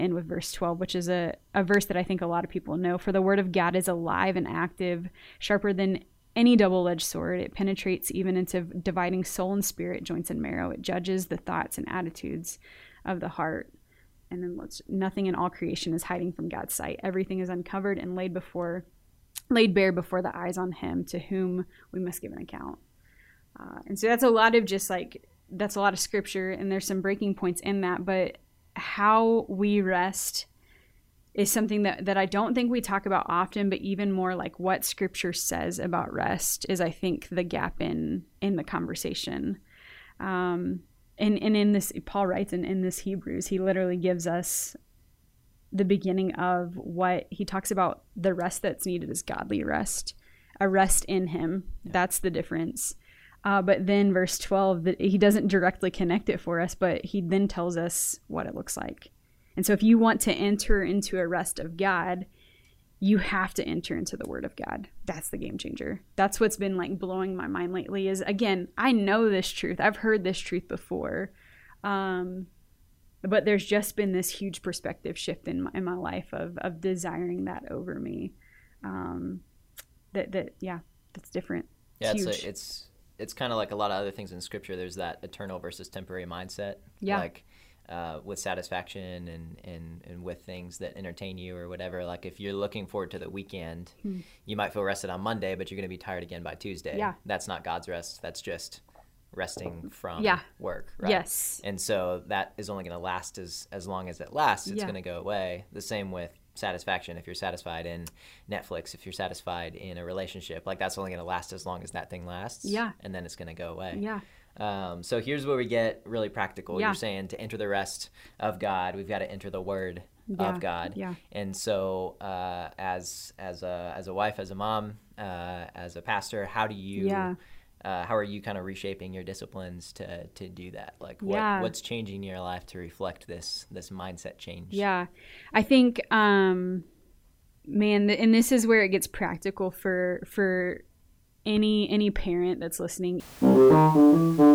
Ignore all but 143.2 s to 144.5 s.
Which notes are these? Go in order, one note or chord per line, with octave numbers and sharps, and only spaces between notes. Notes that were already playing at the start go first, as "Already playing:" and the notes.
C2
C3
D#3
D3
E3
D3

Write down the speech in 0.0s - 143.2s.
end with verse 12, which is a, a verse that I think a lot of people know. For the word of God is alive and active, sharper than any double edged sword. It penetrates even into dividing soul and spirit, joints and marrow. It judges the thoughts and attitudes of the heart. And then let's, nothing in all creation is hiding from God's sight. Everything is uncovered and laid before laid bare before the eyes on him to whom we must give an account. Uh, and so that's a lot of just like that's a lot of scripture and there's some breaking points in that, but how we rest is something that, that I don't think we talk about often, but even more like what scripture says about rest is I think the gap in in the conversation. Um, and, and in this Paul writes in, in this Hebrews, he literally gives us the beginning of what he talks about the rest that's needed is godly rest, a rest in him. Yeah. That's the difference. Uh, but then verse 12, he doesn't directly connect it for us, but he then tells us what it looks like. And so if you want to enter into a rest of God, you have to enter into the word of God. That's the game changer. That's what's been like blowing my mind lately is again, I know this truth. I've heard this truth before. Um, but there's just been this huge perspective shift in my, in my life of, of desiring that over me. Um, that, that, yeah, that's different. Yeah, it's, it's, a, it's, it's kind of like a lot of other things in scripture. There's that eternal versus temporary mindset. Yeah. Like, uh, with satisfaction and, and, and with things that entertain you or whatever. Like if you're looking forward to the weekend, hmm. you might feel rested on Monday, but you're going to be tired again by Tuesday. Yeah. That's not God's rest. That's just resting from yeah. work. Right? Yes. And so that is only going to last as, as long as it lasts. It's yeah. going to go away. The same with satisfaction. If you're satisfied in Netflix, if you're satisfied in a relationship, like that's only going to last as long as that thing lasts. Yeah. And then it's going to go away. Yeah. Um, so here's where we get really practical. Yeah. You're saying to enter the rest of God, we've got to enter the Word yeah. of God. Yeah. And so, uh, as as a as a wife, as a mom, uh, as a pastor, how do you? Yeah. Uh, how are you kind of reshaping your disciplines to to do that? Like, what, yeah. what's changing your life to reflect this this mindset change? Yeah, I think, um, man, and this is where it gets practical for for any any parent that's listening,